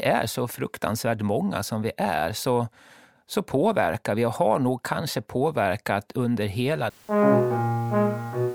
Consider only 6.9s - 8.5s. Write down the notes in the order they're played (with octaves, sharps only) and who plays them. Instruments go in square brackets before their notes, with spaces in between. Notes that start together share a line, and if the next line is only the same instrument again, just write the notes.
[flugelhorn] G#3
[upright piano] C#3
B2
A#2
[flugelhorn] G#3
[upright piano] B2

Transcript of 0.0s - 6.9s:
är så fruktansvärt många som vi är så så påverkar vi och har nog kanske påverkat under hela